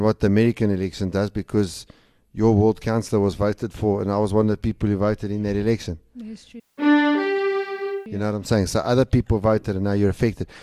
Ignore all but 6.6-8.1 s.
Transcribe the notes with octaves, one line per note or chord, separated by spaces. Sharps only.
D4
G4